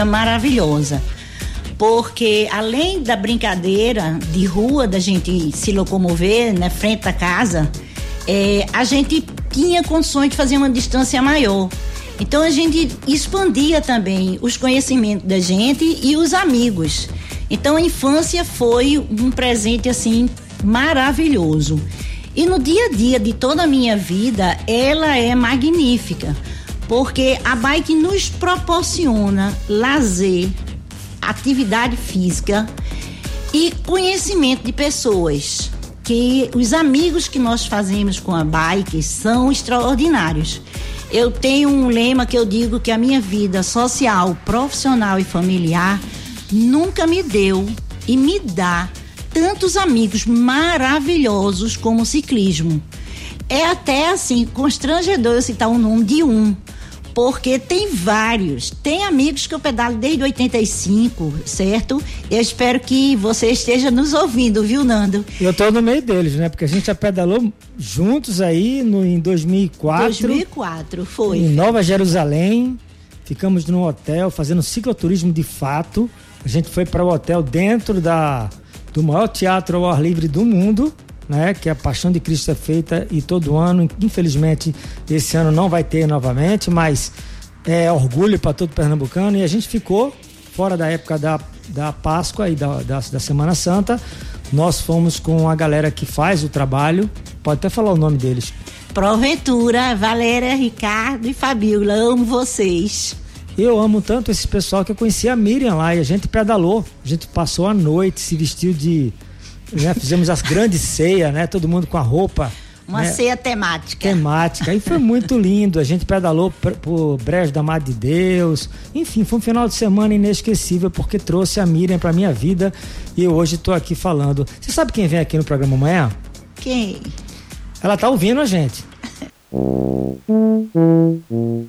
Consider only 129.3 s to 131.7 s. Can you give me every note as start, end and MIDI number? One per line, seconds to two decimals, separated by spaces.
129.53 130.10 36
130.29 130.60 57
130.75 131.12 52
131.31 131.60 46